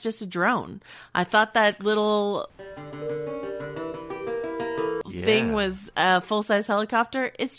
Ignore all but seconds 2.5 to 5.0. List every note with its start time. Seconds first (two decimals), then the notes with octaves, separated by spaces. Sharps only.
2.59 G3
2.76 D3 G5
2.93 D3
3.02 A#4
3.09 D3
3.27 C#4
3.43 G3
3.60 D3
3.76 E3
3.94 E3
4.10 G4
4.27 A#3 A#4
4.43 E4
4.60 A#3
4.77 E3 A4